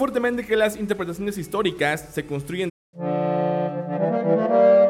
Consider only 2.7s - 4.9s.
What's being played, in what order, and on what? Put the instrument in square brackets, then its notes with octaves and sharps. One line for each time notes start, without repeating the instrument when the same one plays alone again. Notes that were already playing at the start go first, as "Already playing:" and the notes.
[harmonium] D3 F3
D3 F3
D3 F3
E3 G3
G3 A#3
E3 G3
F3 A3
G3 A#3